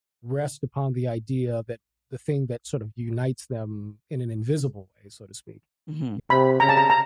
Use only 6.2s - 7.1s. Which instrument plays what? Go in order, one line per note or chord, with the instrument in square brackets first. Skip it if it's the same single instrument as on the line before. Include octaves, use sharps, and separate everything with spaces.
[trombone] C3 [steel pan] B5
[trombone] C#3 [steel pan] A#5
[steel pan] A5
A#5
A#5